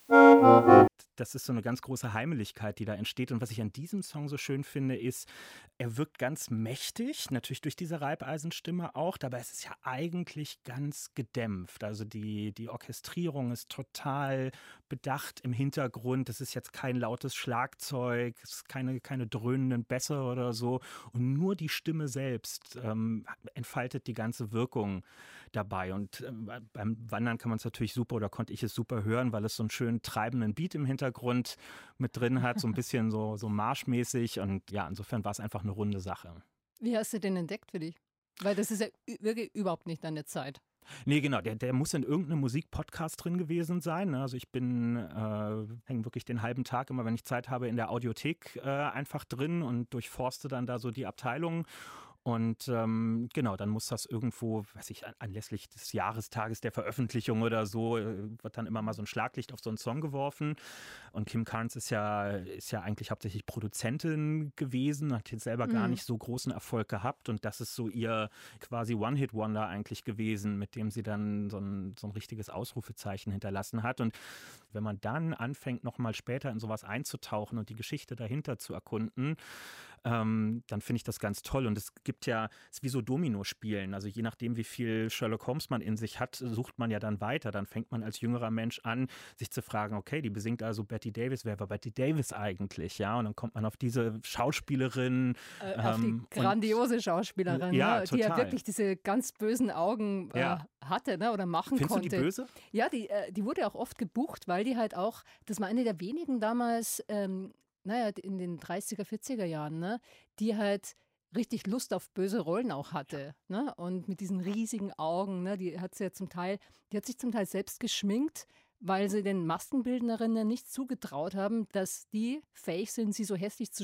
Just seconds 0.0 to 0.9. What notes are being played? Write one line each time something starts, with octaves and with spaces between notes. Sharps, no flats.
C#4 A#4 F5
A#2 C4
G#2 B2 C4 F4 F#4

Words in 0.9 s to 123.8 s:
das ist so eine ganz große Heimeligkeit, die da entsteht. Und was ich an diesem Song so schön finde, ist, er wirkt ganz mächtig, natürlich durch diese Reibeisenstimme auch, dabei ist es ja eigentlich ganz gedämpft. Also die, die Orchestrierung ist total bedacht im Hintergrund. Es ist jetzt kein lautes Schlagzeug, es ist keine, keine dröhnenden Bässe oder so. Und nur die Stimme selbst ähm, entfaltet die ganze Wirkung dabei. Und äh, beim Wandern kann man es natürlich super oder konnte ich ich es super hören, weil es so einen schönen treibenden Beat im Hintergrund mit drin hat, so ein bisschen so, so marschmäßig. Und ja, insofern war es einfach eine runde Sache. Wie hast du den entdeckt für dich? Weil das ist ja wirklich überhaupt nicht deine Zeit. Nee, genau, der, der muss in irgendeinem Musikpodcast drin gewesen sein. Ne? Also ich bin, äh, hänge wirklich den halben Tag immer, wenn ich Zeit habe, in der Audiothek äh, einfach drin und durchforste dann da so die Abteilungen und ähm, genau, dann muss das irgendwo, weiß ich, anlässlich des Jahrestages der Veröffentlichung oder so, äh, wird dann immer mal so ein Schlaglicht auf so einen Song geworfen. Und Kim Carnes ist ja, ist ja eigentlich hauptsächlich Produzentin gewesen, hat jetzt selber mhm. gar nicht so großen Erfolg gehabt. Und das ist so ihr quasi One-Hit-Wonder eigentlich gewesen, mit dem sie dann so ein, so ein richtiges Ausrufezeichen hinterlassen hat. Und wenn man dann anfängt, nochmal später in sowas einzutauchen und die Geschichte dahinter zu erkunden, ähm, dann finde ich das ganz toll. Und es gibt ja, es ist wie so Domino-Spielen. Also je nachdem, wie viel Sherlock Holmes man in sich hat, sucht man ja dann weiter. Dann fängt man als jüngerer Mensch an, sich zu fragen, okay, die besingt also Betty Davis. Wer war Betty Davis eigentlich? Ja, und dann kommt man auf diese Schauspielerin. Äh, auf die ähm, grandiose Schauspielerin, ja, ne? die ja wirklich diese ganz bösen Augen äh, ja. hatte ne? oder machen Findest konnte. Du die böse? Ja, die, äh, die wurde auch oft gebucht, weil die halt auch, das war eine der wenigen damals, ähm, naja, in den 30er, 40er Jahren, ne, die halt richtig Lust auf böse Rollen auch hatte. Ne? Und mit diesen riesigen Augen, ne, die hat sie ja zum Teil, die hat sich zum Teil selbst geschminkt, weil sie den Maskenbildnerinnen nicht zugetraut haben, dass die fähig sind, sie so hässlich zu